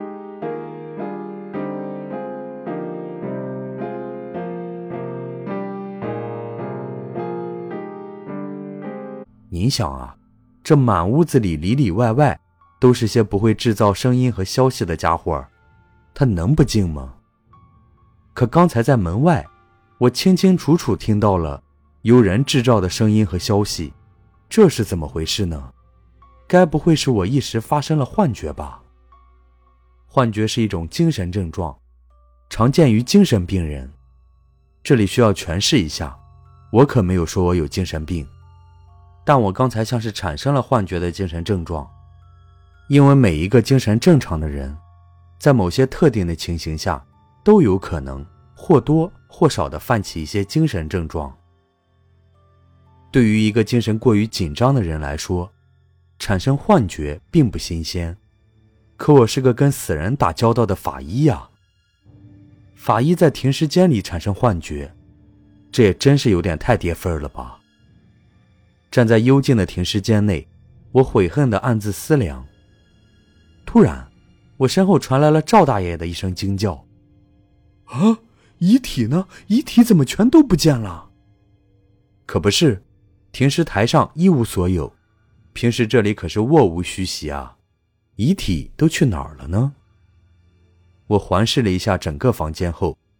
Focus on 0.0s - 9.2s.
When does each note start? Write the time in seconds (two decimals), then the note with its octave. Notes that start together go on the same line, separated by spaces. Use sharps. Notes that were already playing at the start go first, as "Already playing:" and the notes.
Already playing: G#3 D#4 G4
0.42 D#3 A#3 F4 G#4
0.97 G3 D4 F4 G#4
1.54 D3 G3 C4 D#4 G4
2.10 G#3 C4 F4 G#4
2.66 D3 F3 A#3 D#4 G4
3.22 C3 G3 C4 D#4
3.78 G#3 C4 F4 G#4
4.34 F3 A#3 F4
4.90 C3 F3 A#3
5.47 G3 D4 G4
6.02 A#2 G#3 D#4 G#4
6.58 C3 G3 A#3 F4 G#4
7.15 F3 A#3 F4 G#4
7.71 G#3 D#4 G4
8.26 D3 G3 D4
8.82 G#3 C4 G4